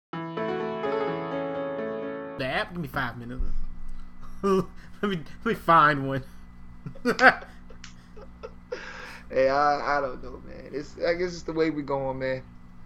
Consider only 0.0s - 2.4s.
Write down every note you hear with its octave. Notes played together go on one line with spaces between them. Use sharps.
E3
A3 E4
F#4
A3
C#4 G#4
A4
G#4
E3
C#4
C#4
A3
C#4